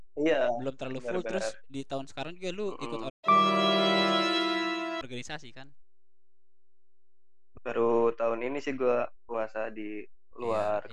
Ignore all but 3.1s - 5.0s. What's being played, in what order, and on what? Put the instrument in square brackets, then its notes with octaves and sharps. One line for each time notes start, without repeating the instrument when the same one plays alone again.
[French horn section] D#3 F#3 G3 [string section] E4 F4 E5 [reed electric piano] D6